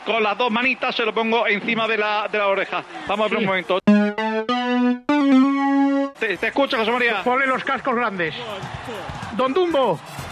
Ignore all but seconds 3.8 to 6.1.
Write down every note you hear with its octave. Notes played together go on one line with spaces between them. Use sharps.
G#3
A3
B3
D4
C#4
C4
C#4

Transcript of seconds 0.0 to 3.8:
con las dos manitas se lo pongo encima de la, de la oreja. Vamos a ver Sí. un momento.